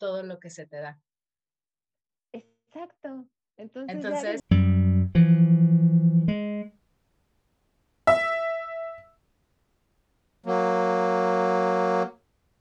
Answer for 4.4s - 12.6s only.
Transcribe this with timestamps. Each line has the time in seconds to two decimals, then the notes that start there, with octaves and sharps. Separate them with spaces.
4.51 F#2 G3
5.15 E3 F3
6.28 G#3
8.07 E5
10.46 F#3 A#3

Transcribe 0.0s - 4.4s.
todo lo que se te da. Exacto. Entonces,